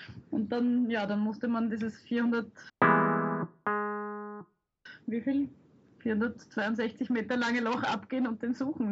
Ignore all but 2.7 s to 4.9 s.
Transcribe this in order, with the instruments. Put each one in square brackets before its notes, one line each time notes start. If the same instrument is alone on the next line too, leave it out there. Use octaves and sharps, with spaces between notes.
[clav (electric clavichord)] E3 G3 G#3 A#3 B3 E4
G#3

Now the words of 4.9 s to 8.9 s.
wie viel? 462 Meter lange Loch abgehen und den suchen.